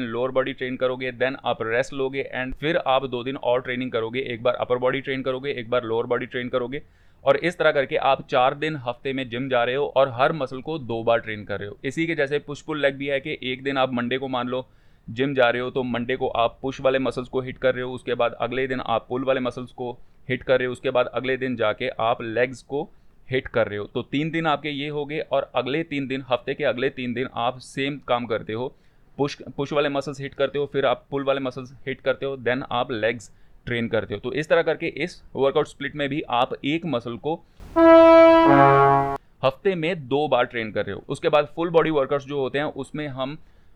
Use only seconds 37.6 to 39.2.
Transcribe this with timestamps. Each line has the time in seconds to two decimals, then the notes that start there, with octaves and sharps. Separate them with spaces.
37.76 E4
38.46 C#3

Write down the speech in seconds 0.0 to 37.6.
लोअर बॉडी ट्रेन करोगे देन आप रेस्ट लोगे एंड फिर आप दो दिन और ट्रेनिंग करोगे। एक बार अपर बॉडी ट्रेन करोगे, एक बार लोअर बॉडी ट्रेन करोगे। और इस तरह करके आप चार दिन हफ़्ते में जिम जा रहे हो और हर मसल को दो बार ट्रेन कर रहे हो। इसी के जैसे पुश पुल लेग भी है कि एक दिन आप मंडे को मान लो जिम जा रहे हो तो मंडे को आप पुश वाले मसल्स को हिट कर रहे हो, उसके बाद अगले दिन आप पुल वाले मसल्स को हिट कर रहे हो, उसके बाद अगले दिन जाके आप लेग्स को हिट कर रहे हो। तो तीन दिन आपके ये हो गए और अगले तीन दिन, हफ़्ते के अगले तीन दिन आप सेम काम करते हो। पुश पुश वाले मसल्स हिट करते हो, फिर आप पुल वाले मसल्स हिट करते हो देन आप लेग्स ट्रेन करते हो। तो इस तरह करके इस वर्कआउट स्प्लिट में भी आप एक मसल को